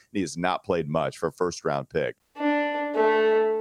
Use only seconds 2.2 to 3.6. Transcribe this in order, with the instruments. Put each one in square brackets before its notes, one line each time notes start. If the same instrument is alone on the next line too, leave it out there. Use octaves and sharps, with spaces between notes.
[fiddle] D4
A3